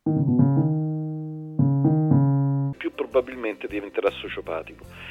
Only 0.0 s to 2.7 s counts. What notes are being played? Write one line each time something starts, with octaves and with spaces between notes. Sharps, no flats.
D#3
C#3
B2
C#3
D#3
C#3
D#3
C#3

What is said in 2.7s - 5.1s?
più probabilmente diventerà sociopatico.